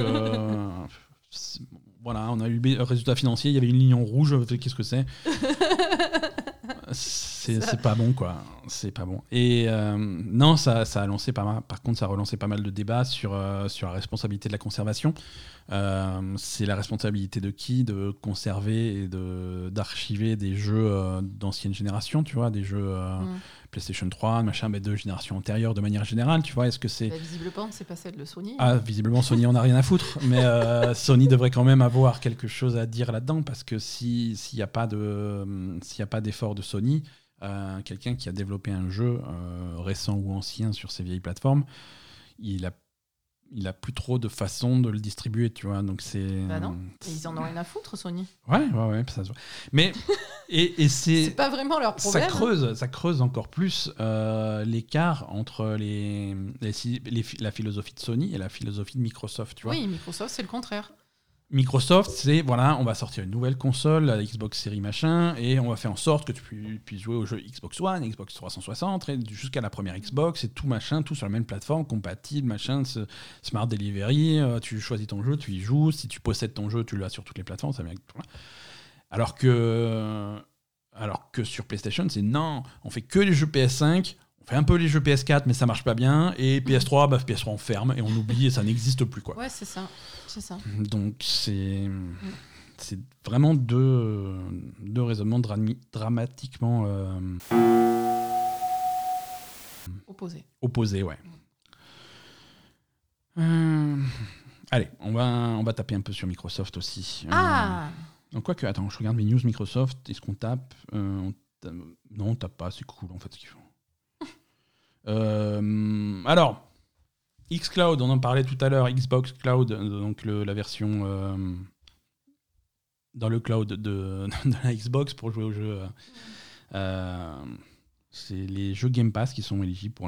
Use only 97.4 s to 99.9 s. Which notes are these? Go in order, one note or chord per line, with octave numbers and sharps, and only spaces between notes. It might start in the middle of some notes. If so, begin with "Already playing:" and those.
A#2 F#5